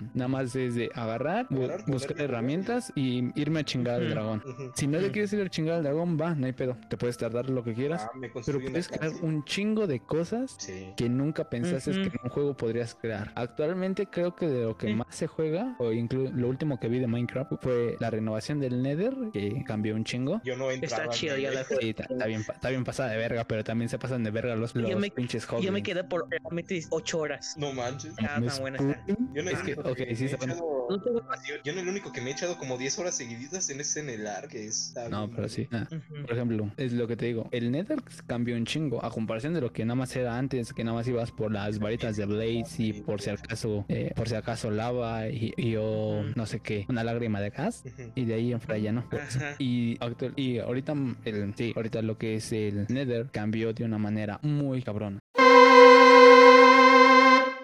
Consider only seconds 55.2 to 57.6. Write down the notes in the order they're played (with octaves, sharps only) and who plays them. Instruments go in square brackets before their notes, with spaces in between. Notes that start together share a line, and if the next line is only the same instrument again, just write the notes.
[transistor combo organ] C4 C5 [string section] B4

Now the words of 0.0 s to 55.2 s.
Nada más es de agarrar, bu- Agarrar, buscar herramientas y irme a chingar al dragón. Si no te quieres ir a chingar al dragón, va, no hay pedo. Te puedes tardar lo que quieras. Ah, me pero puedes crear un chingo de cosas Sí. que nunca pensaste Ujú. que en un juego podrías crear. Actualmente creo que de lo que más se juega, o inclu- lo último que vi de Minecraft fue la renovación del Nether, que cambió un chingo. Yo no entraba. Está chido, ya la. Sí, está, está bien, está bien pasada de verga, pero también se pasan de verga los, Yo me- pinches Yo me quedé por realmente 8 horas. No manches. Ah, ¿No tan es buena está. Yo no Es que, ok, sí echado- No tengo- yo, yo no el único que me he echado como 10 horas seguiditas en ese en el ar, que está No, bien- pero sí. Ah, Ujú. Por ejemplo, es lo que te digo. El Nether cambió un chingo a comparación de lo que nada más era antes, que nada más ibas por las varitas de Blaze y por si acaso, eh, por si acaso lava y, y o Ujú. no sé qué, una lágrima de gas. Y de ahí en fuera ya no. Ajá. Y, actual, y ahorita el, sí, ahorita lo que es el Nether cambió de una manera muy cabrón.